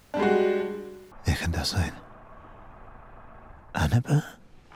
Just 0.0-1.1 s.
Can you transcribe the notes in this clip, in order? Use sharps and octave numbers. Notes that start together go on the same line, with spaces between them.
G3 G#3 D4 F#4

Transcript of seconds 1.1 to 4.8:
Wer kann das sein? Annabelle?